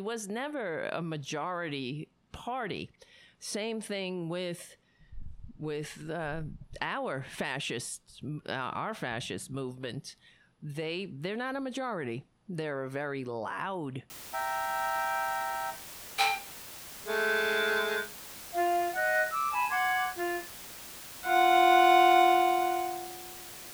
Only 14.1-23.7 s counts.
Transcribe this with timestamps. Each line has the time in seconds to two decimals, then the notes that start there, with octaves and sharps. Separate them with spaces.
14.33 E5 G5 A#5
16.19 A4 G5
17.06 G#3 A3
18.53 F4 F5
18.94 D#5 F#5 F#6
19.32 D6 E6
19.52 G#5 A5 B5
19.70 F#5 C6 D6 G#6
20.15 F4
21.25 F4 F#5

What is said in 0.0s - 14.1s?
was never a majority party. Same thing with with uh, our fascist uh, our fascist movement. They they're not a majority. They're a very loud